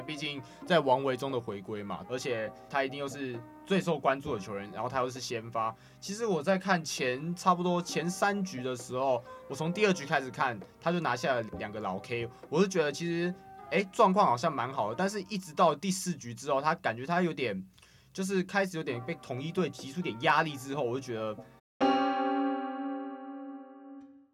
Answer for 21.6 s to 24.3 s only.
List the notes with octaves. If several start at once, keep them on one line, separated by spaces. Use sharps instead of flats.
C4 C#4 G4